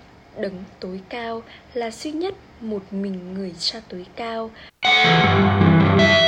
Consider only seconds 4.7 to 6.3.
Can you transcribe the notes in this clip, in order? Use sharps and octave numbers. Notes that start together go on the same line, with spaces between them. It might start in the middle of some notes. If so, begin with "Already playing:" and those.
A3 F#5
E3
G2
G2
E3
G2
F#2 E5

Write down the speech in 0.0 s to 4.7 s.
đấng tối cao là duy nhất một mình người cha tối cao,